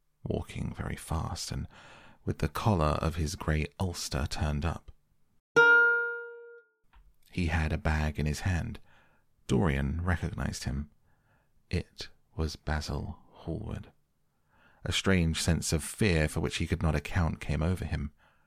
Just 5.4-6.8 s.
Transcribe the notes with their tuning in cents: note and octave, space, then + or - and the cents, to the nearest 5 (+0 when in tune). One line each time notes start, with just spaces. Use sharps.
A#4 +20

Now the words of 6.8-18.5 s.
He had a bag in his hand. Dorian recognized him. It was Basil Hallward. A strange sense of fear for which he could not account came over him.